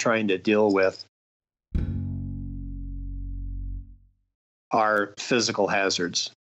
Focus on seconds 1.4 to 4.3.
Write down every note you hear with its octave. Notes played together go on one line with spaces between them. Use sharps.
F#1 C#4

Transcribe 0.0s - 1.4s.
trying to deal with